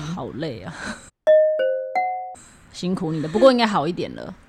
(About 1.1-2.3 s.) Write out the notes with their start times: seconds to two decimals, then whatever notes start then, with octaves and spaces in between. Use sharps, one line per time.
1.27 D#5
1.59 C5
1.95 F#5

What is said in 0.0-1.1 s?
好累啊，